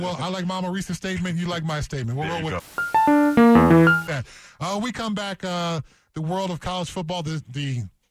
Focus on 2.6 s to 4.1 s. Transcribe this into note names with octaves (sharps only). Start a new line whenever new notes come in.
F6
A5
D4
A#3
E2
E3
F6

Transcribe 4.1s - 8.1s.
that. Uh, we come back. Uh, the world of college football, the the